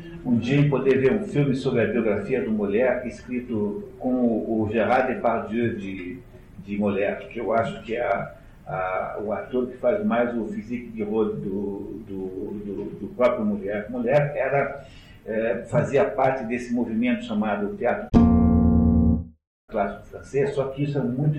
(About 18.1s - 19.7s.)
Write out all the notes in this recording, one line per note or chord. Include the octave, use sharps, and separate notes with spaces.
D#1 F2 A#3